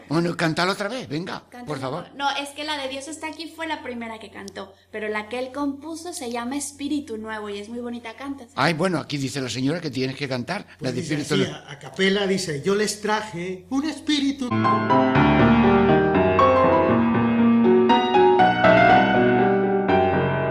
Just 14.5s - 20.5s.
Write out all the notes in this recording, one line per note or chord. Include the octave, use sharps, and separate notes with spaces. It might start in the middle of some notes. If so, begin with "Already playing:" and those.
Already playing: A2 C6
A2 C6
C3 B5
D2
A#2
G3
D#3
F#2
C4 C#6
C6
E2
B5
A#2
A#2
A#3
F#3
B3 A#5
F#3 G#5
B1 F#5
B1 E5
F5
C2 F#5
B2
G3
G3
F#2 G5
F#1